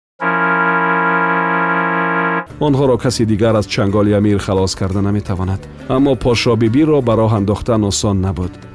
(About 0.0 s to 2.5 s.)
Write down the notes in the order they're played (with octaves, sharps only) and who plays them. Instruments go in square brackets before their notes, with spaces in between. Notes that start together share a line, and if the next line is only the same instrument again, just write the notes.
[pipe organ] F3 C#4 E4 A#4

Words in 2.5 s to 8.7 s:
онҳоро касе дигар аз чанголи амир халос карда наметавонад аммо подшо бибиро ба роҳ андохтан осон набуд